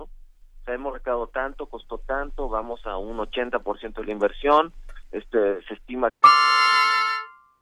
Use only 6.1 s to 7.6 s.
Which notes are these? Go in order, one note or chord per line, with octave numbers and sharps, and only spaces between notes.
A4 C6 D6 F6